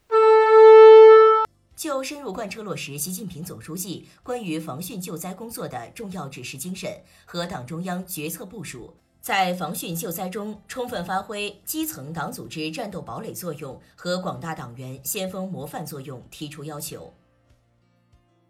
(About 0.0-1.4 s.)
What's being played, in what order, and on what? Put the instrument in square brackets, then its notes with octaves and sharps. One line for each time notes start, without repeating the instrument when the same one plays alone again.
[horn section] A4